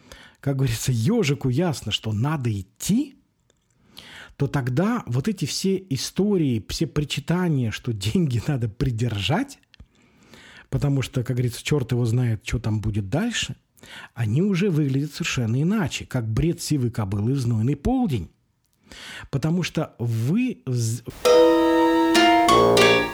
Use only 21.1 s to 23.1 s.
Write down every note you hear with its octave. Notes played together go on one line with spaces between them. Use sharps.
E4 B4 D#5 A#5
F4 A#4
A#1 C#6
G4 C#5 A#5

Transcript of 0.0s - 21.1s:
как говорится, ежику ясно, что надо идти– то тогда вот эти все истории, все причитания, что деньги надо придержать, потому что, как говорится, черт его знает, что там будет дальше, они уже выглядят совершенно иначе, как бред сивой кобылы в знойный полдень. Потому что вы